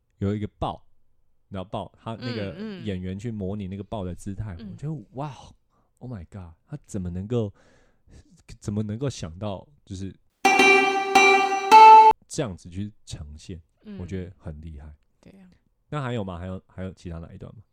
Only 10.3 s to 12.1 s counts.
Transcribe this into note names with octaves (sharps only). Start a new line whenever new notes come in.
G4
G4
G4
A4